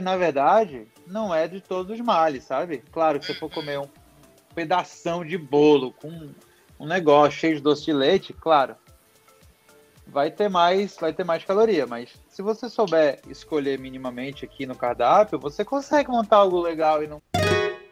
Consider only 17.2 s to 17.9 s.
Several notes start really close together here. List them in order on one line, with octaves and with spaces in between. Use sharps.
F5 D#5 G#4 B4 F#4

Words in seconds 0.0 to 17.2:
na verdade, não é de todos os males, sabe? Claro que se for comer um pedação de bolo com um negócio cheio de doce de leite, claro, vai ter mais, vai ter mais caloria, mas se você souber escolher minimamente aqui no cardápio, você consegue montar algo legal e não